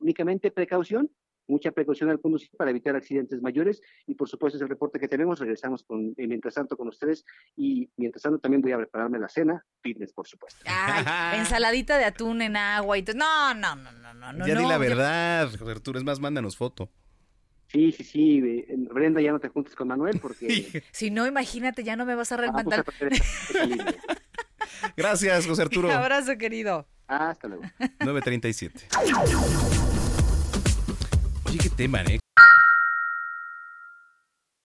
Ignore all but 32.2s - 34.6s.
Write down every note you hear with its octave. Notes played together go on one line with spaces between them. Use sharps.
E6 F6 G6 A#6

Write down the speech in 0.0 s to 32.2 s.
Únicamente precaución, mucha precaución al conducir para evitar accidentes mayores y por supuesto es el reporte que tenemos. Regresamos con, eh, mientras tanto con ustedes y mientras tanto también voy a prepararme la cena, fitness por supuesto. Ay, ensaladita de atún en agua y todo. No, no, no, no, no. no, ya di la verdad, José Arturo. Es más, mándanos foto. Sí, sí, sí, eh, Brenda, ya no te juntes con Manuel porque Si no, imagínate, ya no me vas a vamos a remantar. perder esta- esta línea. Gracias, José Arturo. Un abrazo, querido. Hasta luego. 937. Oye, qué tema, ¿eh?